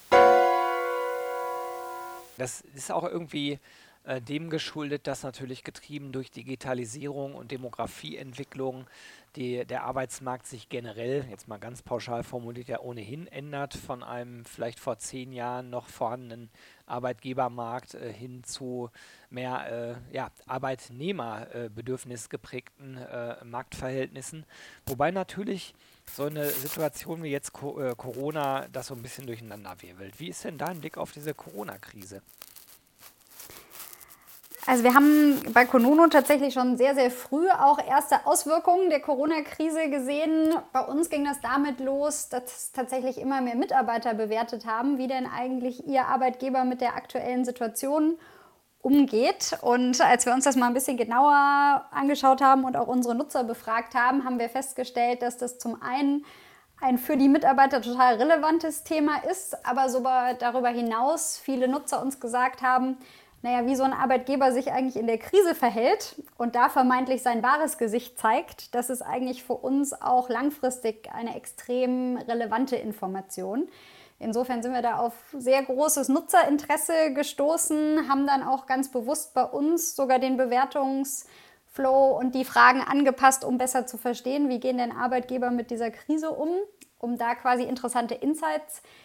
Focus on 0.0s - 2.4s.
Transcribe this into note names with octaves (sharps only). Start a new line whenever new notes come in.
F4 B4 C#5 F#5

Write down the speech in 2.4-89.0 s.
Das ist auch irgendwie äh, dem geschuldet, dass natürlich getrieben durch Digitalisierung und Demografieentwicklung die, der Arbeitsmarkt sich generell, jetzt mal ganz pauschal formuliert, ja ohnehin ändert von einem vielleicht vor zehn Jahren noch vorhandenen Arbeitgebermarkt äh, hin zu mehr äh, ja, Arbeitnehmerbedürfnis geprägten äh, Marktverhältnissen. Wobei natürlich so eine Situation wie jetzt Co äh, Corona das so ein bisschen durcheinander wirbelt. Wie ist denn dein Blick auf diese Corona-Krise? Also wir haben bei Konono tatsächlich schon sehr, sehr früh auch erste Auswirkungen der Corona-Krise gesehen. Bei uns ging das damit los, dass tatsächlich immer mehr Mitarbeiter bewertet haben, wie denn eigentlich ihr Arbeitgeber mit der aktuellen Situation umgeht. Und als wir uns das mal ein bisschen genauer angeschaut haben und auch unsere Nutzer befragt haben, haben wir festgestellt, dass das zum einen ein für die Mitarbeiter total relevantes Thema ist, aber so darüber hinaus viele Nutzer uns gesagt haben, naja, wie so ein Arbeitgeber sich eigentlich in der Krise verhält und da vermeintlich sein wahres Gesicht zeigt, das ist eigentlich für uns auch langfristig eine extrem relevante Information. Insofern sind wir da auf sehr großes Nutzerinteresse gestoßen, haben dann auch ganz bewusst bei uns sogar den Bewertungsflow und die Fragen angepasst, um besser zu verstehen, wie gehen denn Arbeitgeber mit dieser Krise um, um da quasi interessante Insights